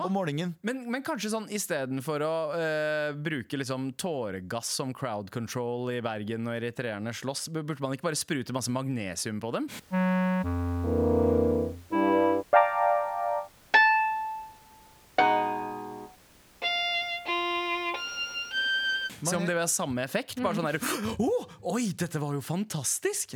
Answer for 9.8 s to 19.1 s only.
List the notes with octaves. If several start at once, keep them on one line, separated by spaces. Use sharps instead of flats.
F#3
F2
D3 E3 A#3
G2 E4
D5 F5 G5 A5 A#5 D6
A5
B2 G#3 D#4 F#5
F5
F4
F6
G6